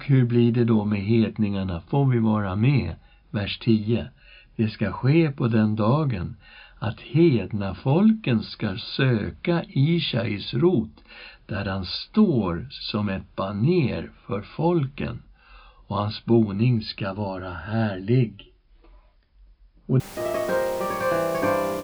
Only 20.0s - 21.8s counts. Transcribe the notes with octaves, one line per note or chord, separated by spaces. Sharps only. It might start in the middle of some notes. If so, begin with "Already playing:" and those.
Already playing: G3
A#2 D#5
E5
C#5 D#5
G3 A#4 C5
G3 D5
C#5
C5 D5
E3
C#5
G2 C5 D5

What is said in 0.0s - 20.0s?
hur blir det då med hedningarna? Får vi vara med? Vers 10. Det ska ske på den dagen att hednafolken ska söka Ishais rot där han står som ett baner för folken och hans boning ska vara härlig. Och